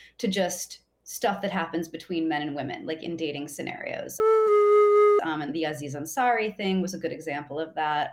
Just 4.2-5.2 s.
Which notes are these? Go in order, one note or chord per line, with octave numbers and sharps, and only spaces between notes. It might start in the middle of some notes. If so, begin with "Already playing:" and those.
Already playing: A4
G#4